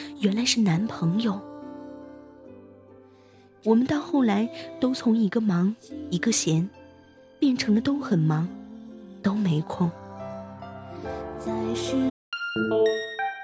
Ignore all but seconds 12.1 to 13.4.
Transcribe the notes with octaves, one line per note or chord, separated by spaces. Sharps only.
F6
A2
A3
A#6
G5